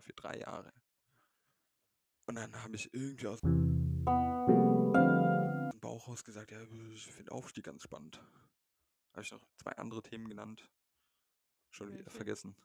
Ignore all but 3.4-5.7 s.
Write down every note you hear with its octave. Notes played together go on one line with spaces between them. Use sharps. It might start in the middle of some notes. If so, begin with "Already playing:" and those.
E2 C3 E3
B3
C3 F3 G3 A3 A#3 G#4
D3 F3 C4 F5